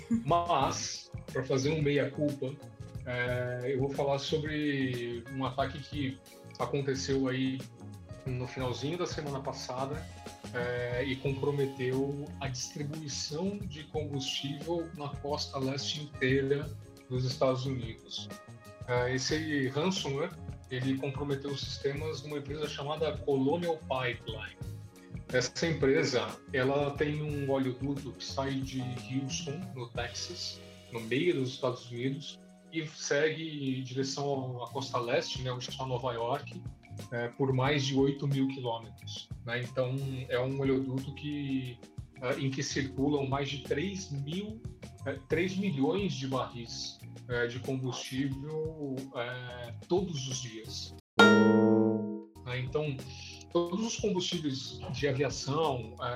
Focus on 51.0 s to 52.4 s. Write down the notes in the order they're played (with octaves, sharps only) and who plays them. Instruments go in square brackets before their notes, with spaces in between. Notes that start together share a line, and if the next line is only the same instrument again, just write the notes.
[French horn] A2 [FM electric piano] G#3 E4 [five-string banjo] A#4